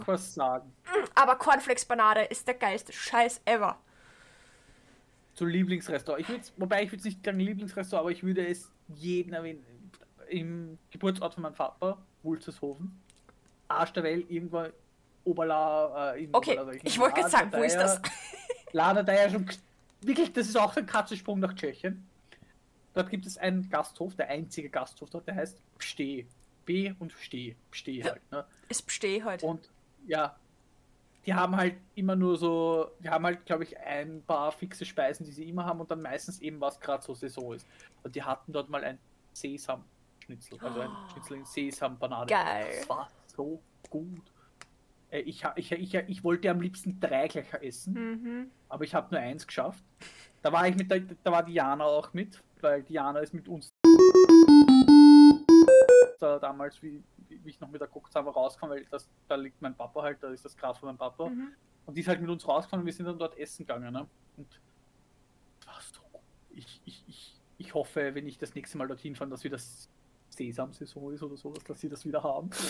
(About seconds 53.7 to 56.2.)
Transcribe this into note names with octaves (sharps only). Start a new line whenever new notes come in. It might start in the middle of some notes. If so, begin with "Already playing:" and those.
E4
F#4
F#4
E4
D4
C4
D4
E4
C5
B4